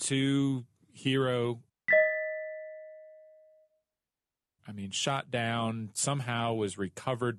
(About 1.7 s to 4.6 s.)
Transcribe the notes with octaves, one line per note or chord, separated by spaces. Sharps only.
D#5 A6 B6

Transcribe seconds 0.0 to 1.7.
II hero.